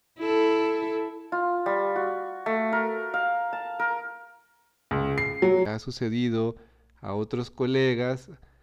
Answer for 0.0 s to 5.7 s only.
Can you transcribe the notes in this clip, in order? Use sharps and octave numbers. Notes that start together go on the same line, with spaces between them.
E4 A4
F4
G3
F#4
A3
A#4
F5
A5
A#4
C#2
C7
F#3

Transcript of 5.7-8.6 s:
ha sucedido a otros colegas